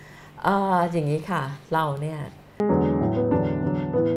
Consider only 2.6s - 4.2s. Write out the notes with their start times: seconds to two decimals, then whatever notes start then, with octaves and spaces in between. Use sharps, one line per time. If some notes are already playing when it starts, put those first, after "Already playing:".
Already playing: G#3
2.69 E2 D3 F#3
3.01 A2 F#3
3.16 B3
3.31 E2 D3 F#3 D4
3.63 E2 D3 F#3
3.93 A2 E3 B3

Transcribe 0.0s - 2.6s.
เอ่ออย่างนี้ค่ะเราเนี่ย